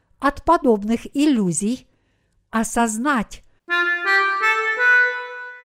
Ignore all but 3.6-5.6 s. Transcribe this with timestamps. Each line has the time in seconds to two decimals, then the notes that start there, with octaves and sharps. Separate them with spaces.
3.70 F4
4.06 G4
4.42 A4
4.78 B4